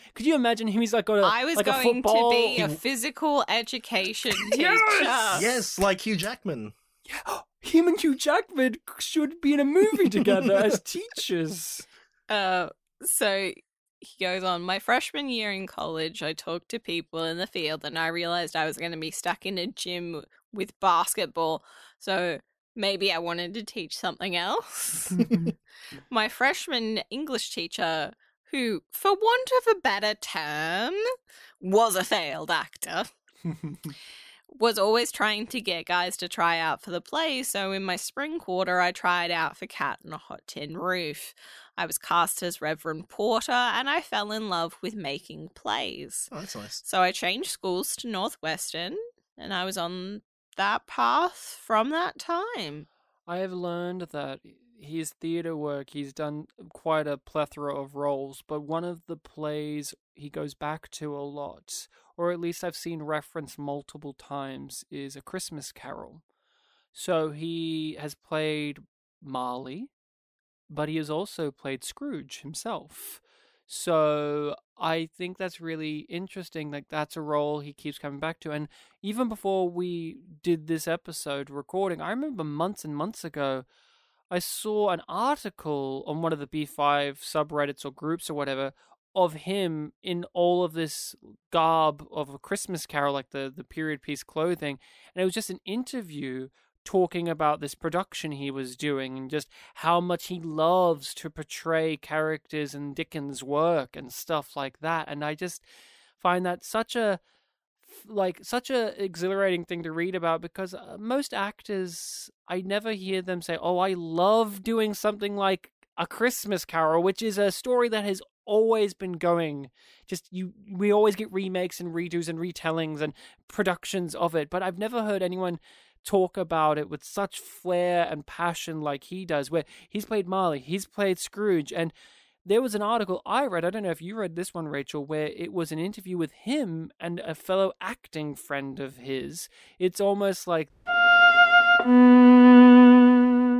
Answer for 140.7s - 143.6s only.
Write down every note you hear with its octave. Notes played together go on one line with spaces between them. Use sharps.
F5
B3